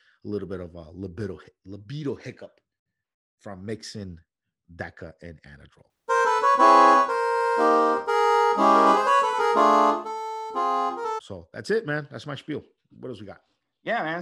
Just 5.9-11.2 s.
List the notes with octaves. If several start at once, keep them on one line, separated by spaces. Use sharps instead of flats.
A#4 C5
A4 B4
B4 C#5
C4 E4 G#4 B4 C#5
A#4 C5
A#3 D#4 G4
G#4 A#4
G#3 C#4 E4 G4 G#4
A#4
B4
C5
B4 C#5
A4 B4
A4
G#4 A#4
A3 D4 F4 G#4
A4
C4 F4 G#4
A#4
A4